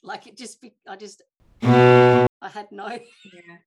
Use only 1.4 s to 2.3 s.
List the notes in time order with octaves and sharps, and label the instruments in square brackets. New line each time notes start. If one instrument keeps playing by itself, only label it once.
[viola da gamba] B2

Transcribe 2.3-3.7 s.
I had no yeah.